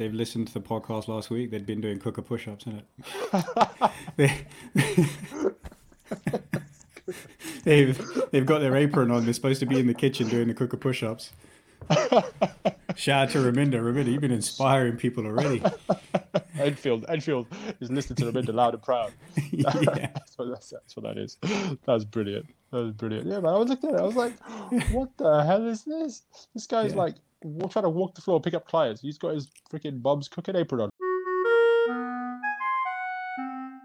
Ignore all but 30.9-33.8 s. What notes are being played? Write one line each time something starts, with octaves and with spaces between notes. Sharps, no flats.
F#4
F#4
A#4
B3
G#5
C6
F#5
C4